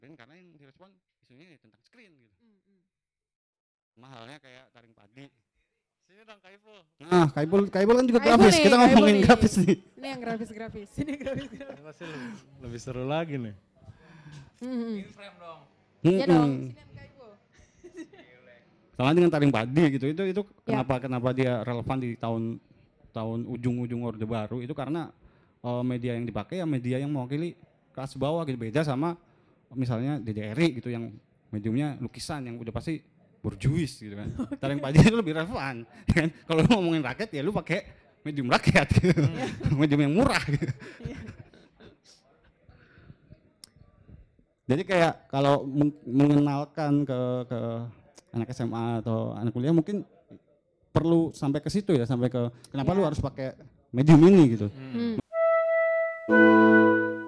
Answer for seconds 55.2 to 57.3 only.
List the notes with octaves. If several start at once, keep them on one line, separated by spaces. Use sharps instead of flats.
E5
A2 B4